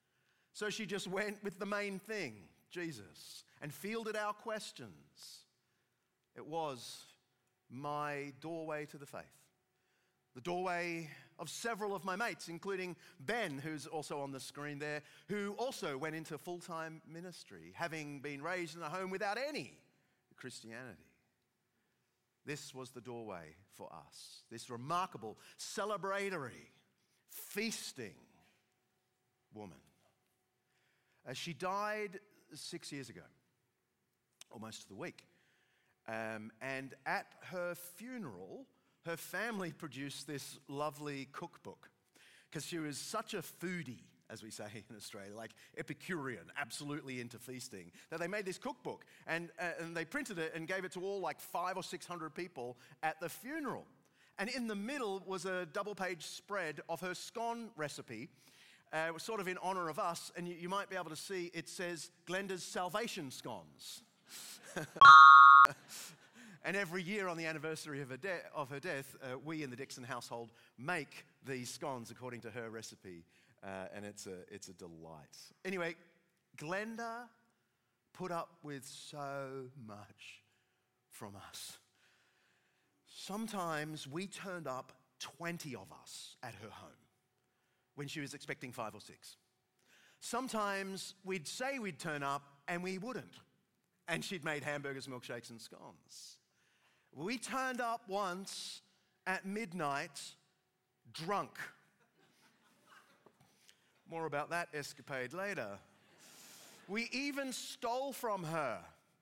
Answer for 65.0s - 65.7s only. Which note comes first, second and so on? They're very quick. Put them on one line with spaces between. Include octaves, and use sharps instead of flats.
C#6 F6 D#6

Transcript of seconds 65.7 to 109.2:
And every year on the anniversary of her, de- of her death, uh, we in the Dickson household make these scones according to her recipe. Uh, and it's a, it's a delight. Anyway, Glenda put up with so much from us. Sometimes we turned up 20 of us at her home when she was expecting five or six. Sometimes we'd say we'd turn up and we wouldn't. And she'd made hamburgers, milkshakes, and scones. We turned up once at midnight drunk. More about that escapade later. We even stole from her.